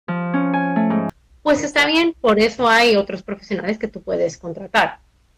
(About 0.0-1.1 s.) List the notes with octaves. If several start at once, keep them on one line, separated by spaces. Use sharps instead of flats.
F3
C#4
G#5
A3
G#2